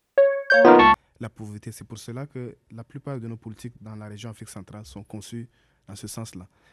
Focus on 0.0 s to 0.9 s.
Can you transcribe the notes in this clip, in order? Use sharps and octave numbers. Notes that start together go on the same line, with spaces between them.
C#5
A#3 C#5 G6
B3 D#4 F4 A#4
C#2 A5 C#6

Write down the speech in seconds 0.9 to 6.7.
la pauvreté. C'est pour cela que la plupart de nos politiques dans la région Afrique centrale sont conçues dans ce sens-là.